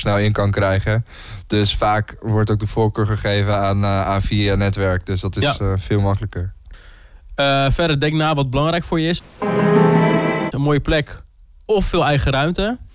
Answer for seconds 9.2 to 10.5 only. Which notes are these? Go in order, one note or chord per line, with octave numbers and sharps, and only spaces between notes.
C3 E3 G3 G#3 C4
G#3
A3
D#3 G3 A3 C4 E4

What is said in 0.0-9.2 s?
snel in kan krijgen. Dus vaak wordt ook de voorkeur gegeven aan, aan via netwerk. Dus dat is ja. veel makkelijker. verder, denk na wat belangrijk voor je is.